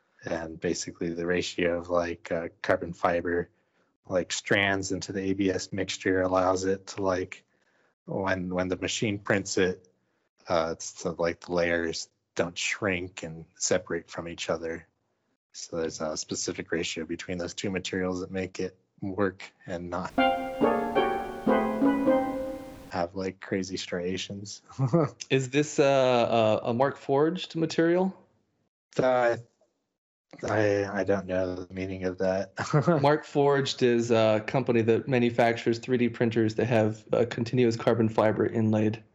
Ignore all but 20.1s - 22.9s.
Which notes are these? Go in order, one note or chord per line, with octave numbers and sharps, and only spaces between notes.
C4 F5 G5
A#3 D4 G#4 A4 C#5
F#4 G4 A4 C#5 G5
A3 C4 F#4 G#4 B4 C5
C#4 B4
C4 D#4 C5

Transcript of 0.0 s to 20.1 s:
and basically the ratio of like uh, carbon fiber like strands into the abs mixture allows it to like when when the machine prints it uh, it's so like the layers don't shrink and separate from each other so there's a specific ratio between those two materials that make it work and not